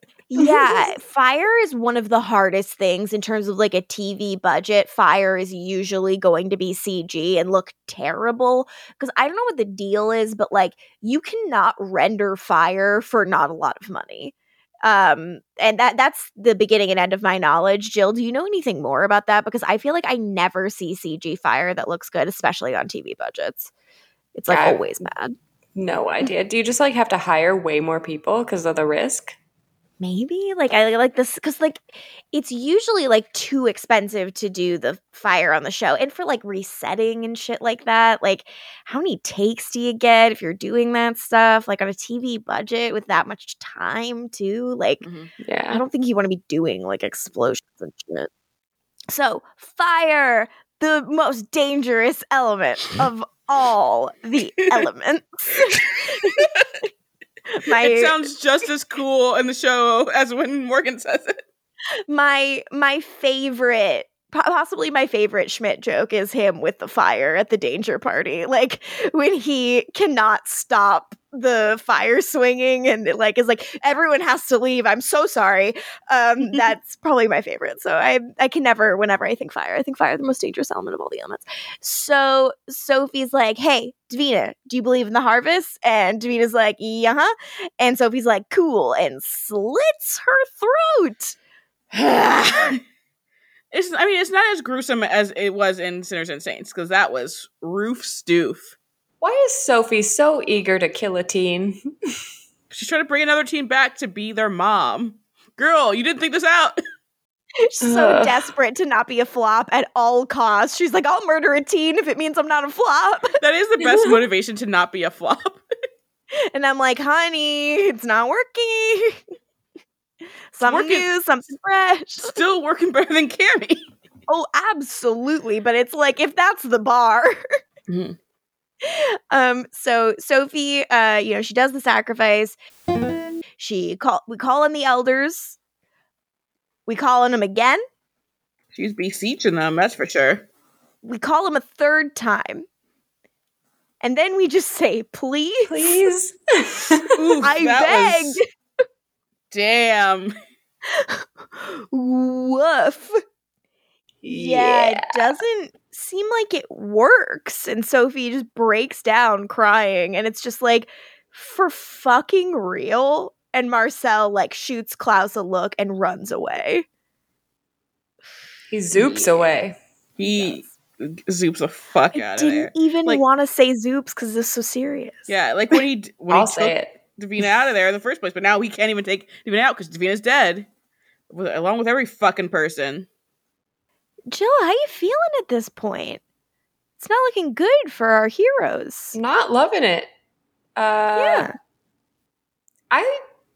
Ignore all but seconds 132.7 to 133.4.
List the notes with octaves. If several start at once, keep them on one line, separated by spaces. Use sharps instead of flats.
F4
A#3
B3
E4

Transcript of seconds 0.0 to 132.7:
yeah, fire is one of the hardest things in terms of like a TV budget. Fire is usually going to be CG and look terrible because I don't know what the deal is, but like you cannot render fire for not a lot of money. Um, and that that's the beginning and end of my knowledge. Jill, do you know anything more about that? Because I feel like I never see CG fire that looks good, especially on TV budgets. It's like always bad. no idea. Do you just like have to hire way more people because of the risk? Maybe like I like this because like it's usually like too expensive to do the fire on the show, and for like resetting and shit like that. Like, how many takes do you get if you're doing that stuff? Like on a TV budget with that much time too. Like, mm-hmm, I Yeah, don't think you want to be doing like explosions and shit. So, fire, the most dangerous element of all the elements. My it sounds just as cool in the show as when Morgan says it. my my favorite possibly my favorite schmidt joke is him with the fire at the danger party. Like when he cannot stop the fire swinging and it, like is like everyone has to leave. I'm so sorry. Um that's probably my favorite. So i i can never whenever i think fire i think fire the most dangerous element of all the elements. So sophie's like hey davina do you believe in the harvest? And davina's like yeah. And sophie's like cool and slits her throat it's I mean it's not as gruesome as it was in Sinners and Saints because that was roof stoof. why is Sophie so eager to kill a teen? She's trying to bring another teen back to be their mom. Girl, you didn't think this out. She's so Ugh. desperate to not be a flop at all costs. She's like, I'll murder a teen if it means I'm not a flop. That is the best motivation to not be a flop. And I'm like, honey, it's not working. Something working. new, something fresh. Still working better than Cami. Oh, absolutely. But it's like, if that's the bar. Mhm. Um, so Sophie, uh, you know, she does the sacrifice.